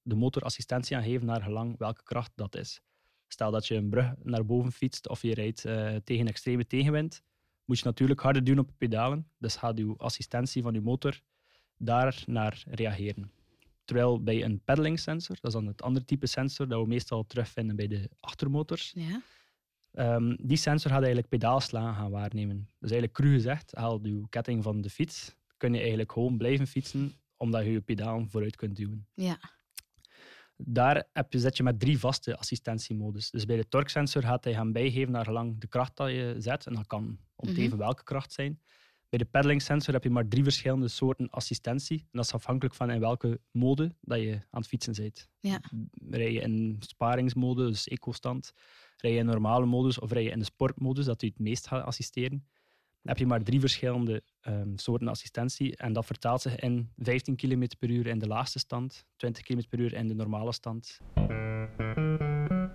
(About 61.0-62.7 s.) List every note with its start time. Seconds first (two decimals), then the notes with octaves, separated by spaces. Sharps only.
61.16 G1
61.30 A2
61.79 A2
61.97 D#3
62.20 D3
62.50 F#3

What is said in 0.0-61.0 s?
de motor assistentie aangeven naar gelang welke kracht dat is. Stel dat je een brug naar boven fietst of je rijdt eh, tegen extreme tegenwind, moet je natuurlijk harder doen op je pedalen. Dus gaat je assistentie van je motor daar naar reageren. Terwijl bij een pedaling sensor, dat is dan het andere type sensor dat we meestal terugvinden bij de achtermotors, Ja. Ehm, die sensor gaat eigenlijk pedaalslagen gaan waarnemen. Dus eigenlijk cru gezegd, haal je ketting van de fiets, kun je eigenlijk gewoon blijven fietsen, omdat je je pedalen vooruit kunt duwen. Ja. Daar heb je, zet je met drie vaste assistentiemodus. Dus bij de torque-sensor gaat hij gaan bijgeven naar gelang de kracht dat je zet, en dat kan om te Mhm. even welke kracht zijn. Bij de pedaling sensor heb je maar drie verschillende soorten assistentie. En dat is afhankelijk van in welke mode dat je aan het fietsen bent. Ja. Rij je in sparingsmode, dus eco-stand, rij je in normale modus of rij je in de sportmodus, dat u het meest gaat assisteren. Dan heb je maar drie verschillende ehm, soorten assistentie en dat vertaalt zich in 15 km per uur in de laagste stand, 20 km per uur in de normale stand